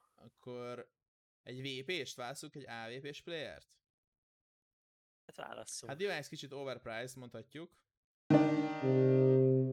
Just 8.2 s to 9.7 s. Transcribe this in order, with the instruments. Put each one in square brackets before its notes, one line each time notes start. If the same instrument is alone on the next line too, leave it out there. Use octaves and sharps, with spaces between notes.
[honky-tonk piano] D#3 D4
[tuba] C3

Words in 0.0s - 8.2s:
Akkor egy VP-st válaszunk, egy AVP-s playert? Hát válasszunk. Hát Device kicsit overpriced, mondhatjuk.